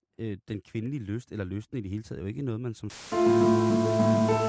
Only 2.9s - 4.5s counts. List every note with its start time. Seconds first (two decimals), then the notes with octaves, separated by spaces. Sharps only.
3.12 A3 F4
3.26 A2
3.41 A2
3.56 A3
3.70 A2
3.85 A3
3.99 A2
4.14 A2
4.28 A3 A4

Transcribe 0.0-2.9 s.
øh, den kvindelige lyst, eller lysten i det hele taget, jo ikke noget, man som